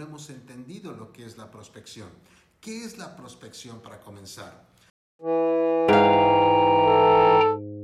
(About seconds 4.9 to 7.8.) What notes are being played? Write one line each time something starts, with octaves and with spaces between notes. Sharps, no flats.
E3
G#2 F5 G5 A#5
A4